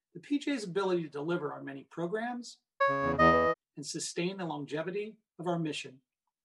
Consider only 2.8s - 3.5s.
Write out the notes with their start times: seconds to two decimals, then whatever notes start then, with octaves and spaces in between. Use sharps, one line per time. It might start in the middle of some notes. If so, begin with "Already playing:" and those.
Already playing: C#5
2.89 C#3
3.03 E2
3.18 E2 D#5
3.33 E3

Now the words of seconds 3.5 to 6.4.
and sustain the longevity of our mission.